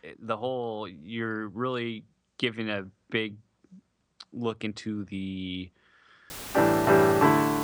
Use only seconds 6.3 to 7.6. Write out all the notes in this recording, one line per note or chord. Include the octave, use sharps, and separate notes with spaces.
A2 E3 G3 D4 G4
A2 E3 G3 D4 G4
D3 A3 E4